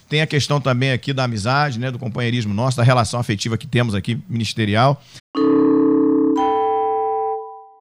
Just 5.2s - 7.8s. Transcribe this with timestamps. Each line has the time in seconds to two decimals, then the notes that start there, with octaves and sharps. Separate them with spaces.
5.35 C#4 D#4 A4
6.36 A4 G5 B5